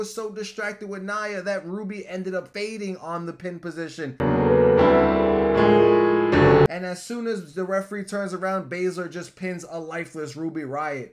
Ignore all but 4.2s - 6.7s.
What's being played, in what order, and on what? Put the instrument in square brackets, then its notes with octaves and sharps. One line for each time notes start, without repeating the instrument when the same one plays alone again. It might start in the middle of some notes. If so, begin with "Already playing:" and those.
Already playing: [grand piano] E2 C#3 F#3 A#3 D4
[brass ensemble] A4 B4
[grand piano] D2 D3 G3 C4 E4
[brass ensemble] G#4 A#4
[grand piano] A2 F3 G#3
[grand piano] F#1 F#2 D3 [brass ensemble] G4 A4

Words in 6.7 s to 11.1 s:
And as soon as the referee turns around, Baszler just pins a lifeless Ruby Riott.